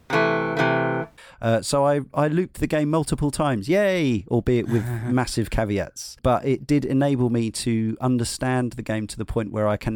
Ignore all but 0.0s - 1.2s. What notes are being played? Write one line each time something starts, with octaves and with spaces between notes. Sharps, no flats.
C3 E3 A3
C3 E3 A3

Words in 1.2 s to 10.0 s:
Uh, so I, I looped the game multiple times, yay, albeit with massive caveats. But it did enable me to understand the game to the point where I can